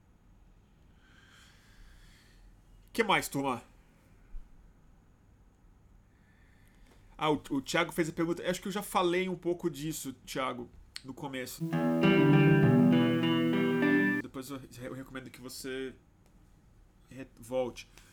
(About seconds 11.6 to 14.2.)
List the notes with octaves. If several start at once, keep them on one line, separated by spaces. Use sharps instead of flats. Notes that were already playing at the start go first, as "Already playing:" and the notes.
Already playing: E3 E4
E2
E3 G3 E4
D3 D4
E3 G3 E4
E3 E4
E2 B2 B3
E3
E3
G3
D4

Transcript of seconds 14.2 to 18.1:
Depois eu, eu recomendo que você volte.